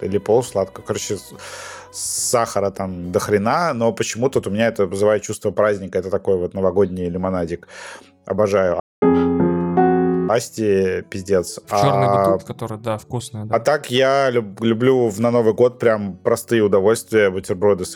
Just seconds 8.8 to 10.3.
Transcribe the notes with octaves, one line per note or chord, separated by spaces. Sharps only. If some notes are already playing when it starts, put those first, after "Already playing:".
F2 G#4
F3
F2 F#4